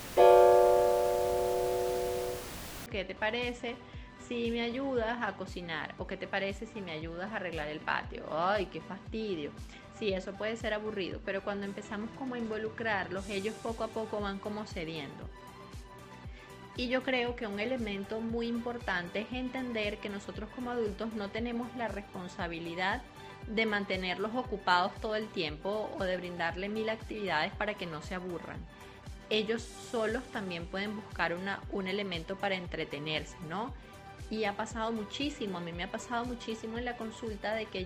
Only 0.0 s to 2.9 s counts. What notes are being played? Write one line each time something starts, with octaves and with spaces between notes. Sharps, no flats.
F#4 B4 C#5 D5 F5 A5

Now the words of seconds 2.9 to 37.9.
¿qué te parece? Si me ayudas a cocinar o qué te parece si me ayudas a arreglar el patio. Ay, qué fastidio. Sí, eso puede ser aburrido, pero cuando empezamos como a involucrarlos, ellos poco a poco van como cediendo. Y yo creo que un elemento muy importante es entender que nosotros como adultos no tenemos la responsabilidad de mantenerlos ocupados todo el tiempo o de brindarle mil actividades para que no se aburran. Ellos solos también pueden buscar un elemento para entretenerse, ¿no? Y ha pasado muchísimo, a mí me ha pasado muchísimo en la consulta de que